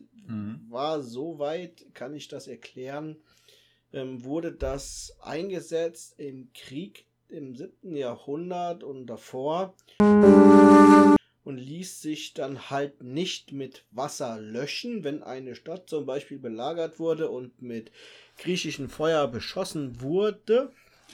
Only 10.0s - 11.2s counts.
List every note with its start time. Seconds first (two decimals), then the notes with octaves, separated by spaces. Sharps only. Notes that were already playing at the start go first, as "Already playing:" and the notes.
Already playing: G#3
10.23 G3 D4